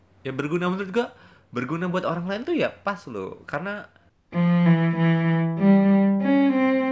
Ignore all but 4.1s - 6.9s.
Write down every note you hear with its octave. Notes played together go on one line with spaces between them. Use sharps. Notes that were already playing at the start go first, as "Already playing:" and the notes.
F3
E3
E3
G3
C#4
C4